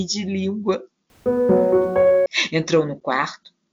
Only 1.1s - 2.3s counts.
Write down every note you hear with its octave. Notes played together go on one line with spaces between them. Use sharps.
B3
F#3
F#4
C#5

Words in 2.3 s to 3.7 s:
Entrou no quarto,